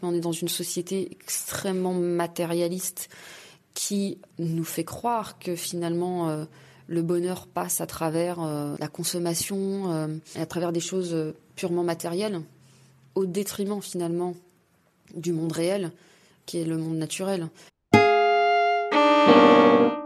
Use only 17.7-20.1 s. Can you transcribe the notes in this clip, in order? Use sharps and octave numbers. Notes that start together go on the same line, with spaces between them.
G#4 F5
D4 D#4
G2 B2 A#3 C#4